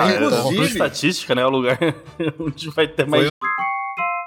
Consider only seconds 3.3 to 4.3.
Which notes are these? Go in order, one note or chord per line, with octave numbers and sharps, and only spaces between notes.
C6 D#6 E6 G#6 C7
G5 C#6 C7 C#7
F5 C6 E6 C7 D#7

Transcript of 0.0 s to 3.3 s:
Ah, Inclusive, estatística, né? É o lugar onde vai ter mais gente.